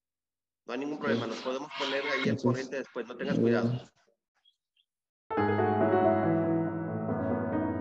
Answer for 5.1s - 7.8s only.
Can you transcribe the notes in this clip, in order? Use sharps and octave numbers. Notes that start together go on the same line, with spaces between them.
A4
G#2 G#4
G#4
A3 F#4
F#3 E4
F#4
G#2 E4
E3
E3
E3
A2
F#2 B3
C#4
F#2 B3
F#2 D#4
E4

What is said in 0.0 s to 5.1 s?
No hay ningún problema, nos podemos poner ahí al corriente después, no tengas cuidado.